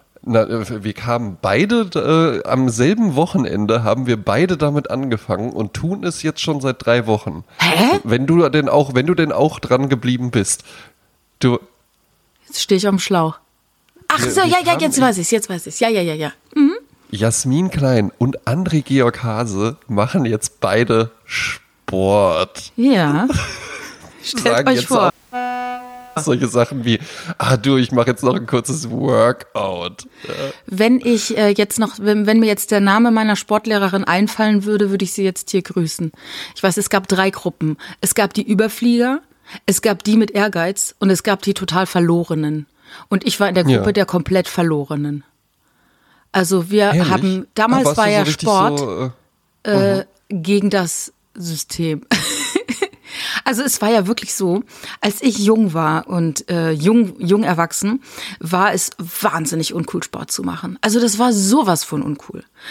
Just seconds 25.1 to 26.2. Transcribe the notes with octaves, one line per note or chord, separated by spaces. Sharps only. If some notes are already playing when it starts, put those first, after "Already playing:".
B3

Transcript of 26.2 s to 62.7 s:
auch solche Sachen wie, ah du, ich mache jetzt noch ein kurzes Workout. Wenn ich äh, jetzt noch, wenn, wenn mir jetzt der Name meiner Sportlehrerin einfallen würde, würde ich sie jetzt hier grüßen. Ich weiß, es gab drei Gruppen. Es gab die Überflieger, es gab die mit Ehrgeiz und es gab die total Verlorenen. Und ich war in der Gruppe ja. der komplett Verlorenen. Also wir Ehrlich? haben, damals war ja so Sport so, äh, äh, gegen das System. Also es war ja wirklich so, als ich jung war und äh, jung, jung erwachsen, war es wahnsinnig uncool, Sport zu machen. Also das war sowas von uncool.